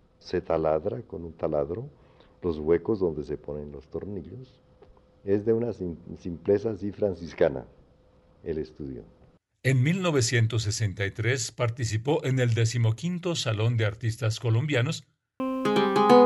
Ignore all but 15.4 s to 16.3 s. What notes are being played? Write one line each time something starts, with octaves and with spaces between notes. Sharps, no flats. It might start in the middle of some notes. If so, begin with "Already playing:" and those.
Already playing: C4
G#3
G3
G#3
B3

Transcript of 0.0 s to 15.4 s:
Se taladra con un taladro los huecos donde se ponen los tornillos. Es de una simpleza así franciscana el estudio. En 1963 participó en el decimoquinto Salón de Artistas Colombianos